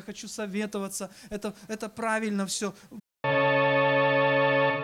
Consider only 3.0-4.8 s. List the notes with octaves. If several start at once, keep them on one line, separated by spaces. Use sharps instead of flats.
C#3 A4 C#5 D#5 A5